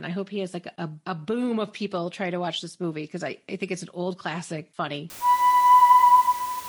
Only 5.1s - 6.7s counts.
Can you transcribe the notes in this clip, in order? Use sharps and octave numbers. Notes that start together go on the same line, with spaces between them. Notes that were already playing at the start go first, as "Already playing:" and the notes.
B5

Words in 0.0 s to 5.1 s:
I hope he has like a, a boom of people trying to watch this movie because I, I think it's an old classic, funny.